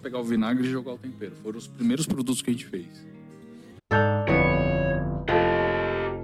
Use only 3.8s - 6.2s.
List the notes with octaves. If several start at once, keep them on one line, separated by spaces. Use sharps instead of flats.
G#2 D4 A4 G6 F7
G1 F2 E3 B3 C#5
F1 F3 G4 A4 D#5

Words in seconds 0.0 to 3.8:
pegar o vinagre e jogar o tempero. Foram os primeiros produtos que a gente fez.